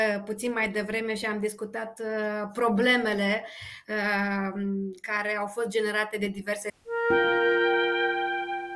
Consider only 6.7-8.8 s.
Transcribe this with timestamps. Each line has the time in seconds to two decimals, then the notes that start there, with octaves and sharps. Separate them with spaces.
6.87 A#4
7.10 F4 G5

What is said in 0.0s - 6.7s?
puțin mai devreme și am discutat problemele care au fost generate de diverse